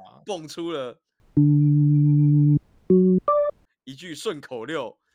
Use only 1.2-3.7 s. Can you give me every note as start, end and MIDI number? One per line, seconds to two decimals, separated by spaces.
1.37 2.57 50
2.90 3.18 54
3.28 3.49 74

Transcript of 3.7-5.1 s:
一句顺口溜，